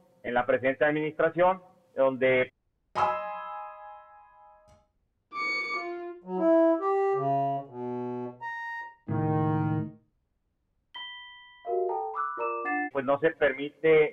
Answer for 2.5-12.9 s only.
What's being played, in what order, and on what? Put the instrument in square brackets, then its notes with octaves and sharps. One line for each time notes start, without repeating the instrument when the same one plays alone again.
[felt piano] D#5 G#5 B5 C6 D#6 E6
[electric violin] D6 C#7
F4
[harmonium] F#3
E4
G4
C#3
B2
A#5
[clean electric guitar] C#2 A2 [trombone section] D#3
[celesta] B5 B6 G7
F#4 G4 A#4 D#5 F5
A4 G5 A5 A#5
B5 D6 E6 F#6
F4 A#4 D5 A#5 D6 E7
D4 F4 F#5 A6 C7 E7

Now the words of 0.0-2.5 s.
en la presente administración, donde